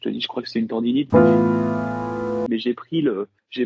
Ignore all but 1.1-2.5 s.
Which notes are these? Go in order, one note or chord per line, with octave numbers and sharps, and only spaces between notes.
A2 E3 B3 F4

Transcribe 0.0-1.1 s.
Je te dis, je crois que c'est une tendinite,